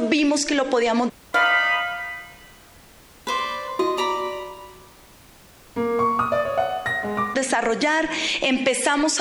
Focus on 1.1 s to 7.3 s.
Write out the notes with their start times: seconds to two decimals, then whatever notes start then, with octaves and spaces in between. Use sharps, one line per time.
1.34 D#4 D5 F5 B5
3.27 B4 C5 D5
3.79 F#4 D#5
3.97 D5 A#5 B5
5.76 A#3
5.99 C#6
6.19 D#6
6.32 D5
6.45 C#5
6.58 F#5
6.86 A#6
7.03 G#3
7.17 D6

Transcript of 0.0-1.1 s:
vimos que lo podíamos